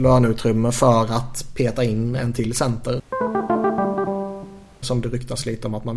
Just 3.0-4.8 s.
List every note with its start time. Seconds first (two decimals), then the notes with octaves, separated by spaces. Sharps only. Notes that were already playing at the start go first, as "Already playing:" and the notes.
3.12 C5
3.21 A3 B4
3.35 G4
3.50 A3 F4
3.64 G4
3.78 G3 G4
3.98 G4
4.07 G3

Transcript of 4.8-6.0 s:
som det ryktas lite om att man